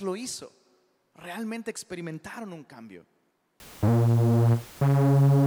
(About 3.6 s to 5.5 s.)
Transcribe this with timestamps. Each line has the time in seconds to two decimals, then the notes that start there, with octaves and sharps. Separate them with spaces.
3.83 G#2
3.88 A#2
4.81 C#3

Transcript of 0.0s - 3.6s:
lo hizo. Realmente experimentaron un cambio.